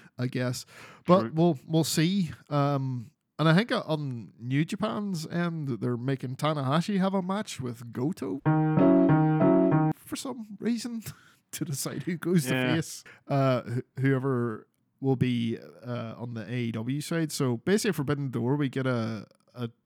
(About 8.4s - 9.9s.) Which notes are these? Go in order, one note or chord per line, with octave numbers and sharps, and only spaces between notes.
D#3
F#3 C#4 E4
D#3
F#3 C#4 E4
D#3